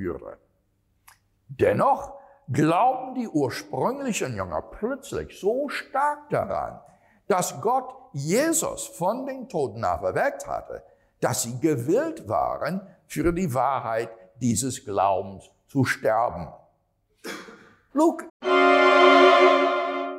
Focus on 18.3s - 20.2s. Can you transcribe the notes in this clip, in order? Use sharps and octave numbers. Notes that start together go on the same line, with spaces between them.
C#4 F#4 D5 D#5 F5 C6